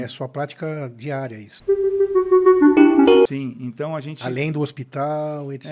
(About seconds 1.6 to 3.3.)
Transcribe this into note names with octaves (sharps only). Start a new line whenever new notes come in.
G4
G4
G4
F#4
F#4
F#4
D4
D4 E4 G4
C#4
F#4 A#4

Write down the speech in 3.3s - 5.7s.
Sim, então a gente. Além do hospital, etc.